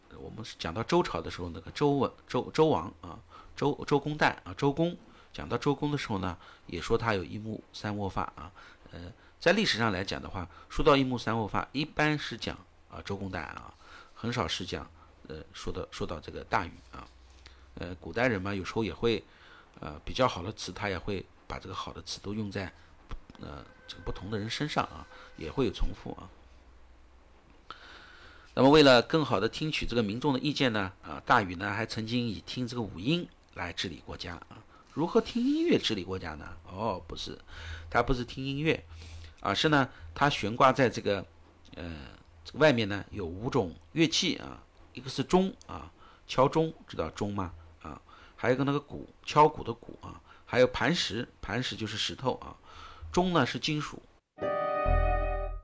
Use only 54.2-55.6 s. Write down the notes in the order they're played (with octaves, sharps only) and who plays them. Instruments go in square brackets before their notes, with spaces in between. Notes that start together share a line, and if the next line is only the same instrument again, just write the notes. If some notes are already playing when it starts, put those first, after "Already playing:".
[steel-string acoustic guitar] G4 D5 [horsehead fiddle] D#5 F#5
[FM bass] E1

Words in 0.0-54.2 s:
我们讲到周朝的时候，那个周文周周王啊，周周公旦啊，周公讲到周公的时候呢，也说他有一目三握发啊，呃，在历史上来讲的话，说到一目三握发，一般是讲啊周公旦啊，很少是讲呃说到说到这个大禹啊，呃，古代人嘛，有时候也会呃比较好的词，他也会把这个好的词都用在呃这个不同的人身上啊，也会有重复啊。那么，为了更好的听取这个民众的意见呢，啊，大禹呢还曾经以听这个五音来治理国家啊。如何听音乐治理国家呢？哦，不是，他不是听音乐，而是呢，他悬挂在这个呃外面呢有五种乐器啊，一个是钟啊，敲钟，知道钟吗？还有个那个鼓，敲鼓的鼓啊，还有磐石，磐石就是石头啊，钟呢是金属，